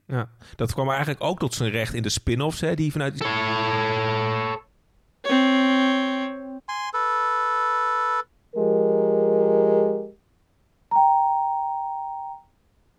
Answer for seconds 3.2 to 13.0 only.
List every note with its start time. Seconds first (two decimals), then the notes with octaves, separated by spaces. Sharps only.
3.22 A4 C#5
5.25 C4 C#5
6.69 G#5 C6
6.94 A4 B4
8.56 F3 G#3 G4 A#4
10.91 G5 A#5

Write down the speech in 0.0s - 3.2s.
Ja, dat kwam eigenlijk ook tot zijn recht in de spin-offs hè, die vanuit die